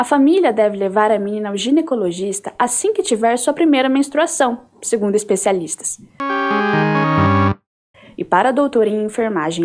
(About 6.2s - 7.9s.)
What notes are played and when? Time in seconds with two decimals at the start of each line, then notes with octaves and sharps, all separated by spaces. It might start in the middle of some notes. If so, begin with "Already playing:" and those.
Already playing: C#4
6.29 G4
6.51 G#3
6.73 D#3
6.95 C#4
7.17 G2